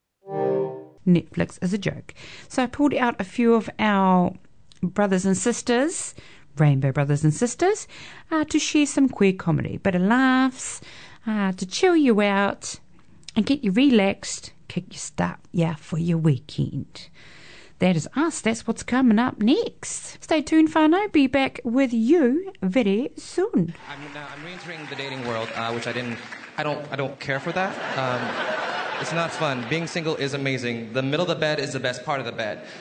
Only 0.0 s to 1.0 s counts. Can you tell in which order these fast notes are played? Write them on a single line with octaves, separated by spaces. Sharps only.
G3 D#3 C3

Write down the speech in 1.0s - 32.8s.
Netflix is a joke. So I pulled out a few of our brothers and sisters Rainbow Brothers and Sisters uh, to share some queer comedy, bit of laughs, uh, to chill you out and get you relaxed, kick your start, yeah, for your weekend. That is us. That's what's coming up next. Stay tuned, whānau. Be back with you very soon. I'm, uh, I'm re-entering the dating world, uh, which I didn't. I don't. I don't care for that. Um, it's not fun. Being single is amazing. The middle of the bed is the best part of the bed.